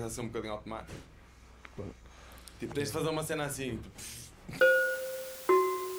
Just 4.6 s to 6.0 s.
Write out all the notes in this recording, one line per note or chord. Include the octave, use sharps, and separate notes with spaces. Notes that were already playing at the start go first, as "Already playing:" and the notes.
C5
F#4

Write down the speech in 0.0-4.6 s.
a ser um bocadinho automático. Tipo, tens de fazer uma cena assim. Tipo,